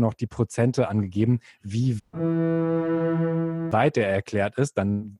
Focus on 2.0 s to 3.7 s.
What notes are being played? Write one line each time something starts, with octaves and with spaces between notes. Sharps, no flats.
E3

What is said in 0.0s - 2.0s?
noch die Prozente angegeben, wie